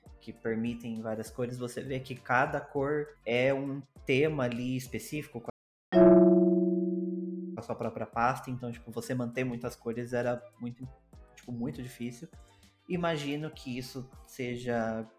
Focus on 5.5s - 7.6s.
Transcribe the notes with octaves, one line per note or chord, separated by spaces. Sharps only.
F#3 E4 F4 C#5 E5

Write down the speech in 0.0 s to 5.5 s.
que permitem várias cores, você vê que cada cor é um tema ali específico com